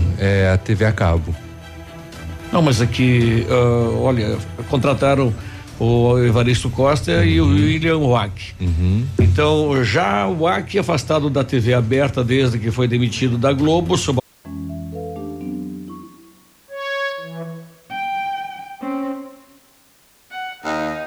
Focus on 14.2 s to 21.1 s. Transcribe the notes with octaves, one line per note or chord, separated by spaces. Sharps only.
F2 E3 G#3 C#4
E5
A4 B4 F5
A3 D4 G4
F#3 B3 C4 D4
E4 C#6
C#5
E3
G5
C4 C#4
F#5
D#2 D#4